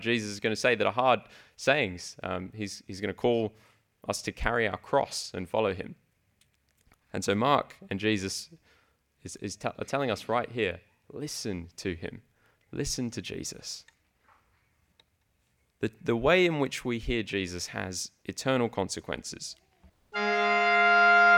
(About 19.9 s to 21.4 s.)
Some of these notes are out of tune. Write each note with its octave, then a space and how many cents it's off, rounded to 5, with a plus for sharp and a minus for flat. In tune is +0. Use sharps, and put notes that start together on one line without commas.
G#3 +0 F5 +0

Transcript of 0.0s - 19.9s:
Jesus is going to say that are hard sayings. Um, he's, he's going to call us to carry our cross and follow him. And so Mark and Jesus is, is t- are telling us right here listen to him, listen to Jesus. The, the way in which we hear Jesus has eternal consequences.